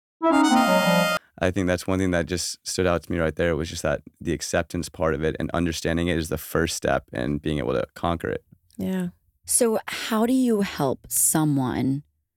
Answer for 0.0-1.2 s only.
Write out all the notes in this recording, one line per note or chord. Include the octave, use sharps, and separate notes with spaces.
E4
C#4 D#4 F5
F#5
A#3 C4
D#5 F5
F#3 G#3
F#3
F3 G3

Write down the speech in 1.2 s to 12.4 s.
I think that's one thing that just stood out to me right there was just that the acceptance part of it and understanding it is the first step and being able to conquer it. Yeah. So, how do you help someone